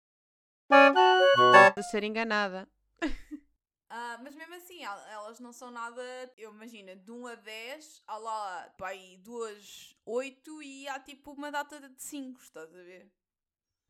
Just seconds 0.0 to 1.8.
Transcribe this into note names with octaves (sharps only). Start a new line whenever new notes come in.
C#4 D5 G#5
F#4 A5 F#6
C#5
B2 C#6
G3 C#5 A5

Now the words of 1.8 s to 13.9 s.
a ser enganada. Ah, mas mesmo assim, el- elas não são nada. Eu imagino, de 1 a 10, há lá pá, aí 2, 8 e há tipo uma data de 5, estás a ver?